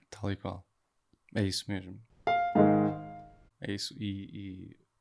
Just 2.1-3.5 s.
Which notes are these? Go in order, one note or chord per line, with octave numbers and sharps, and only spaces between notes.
F5
G#2 D#3 G#3 F5